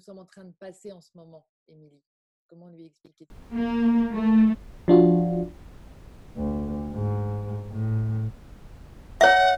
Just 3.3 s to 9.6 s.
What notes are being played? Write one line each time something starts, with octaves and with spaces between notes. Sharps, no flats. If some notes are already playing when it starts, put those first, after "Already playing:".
A#3
A3
F3 D4 F4 F#4
D2
G#2
A2
C#5 E5 F#5